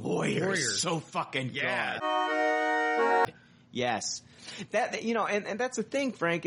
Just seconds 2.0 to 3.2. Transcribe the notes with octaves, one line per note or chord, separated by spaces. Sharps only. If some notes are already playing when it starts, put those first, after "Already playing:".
Already playing: D#4 F#4 D#5
D#4 A#4 F#5
A#3 C#4 F#4 A#4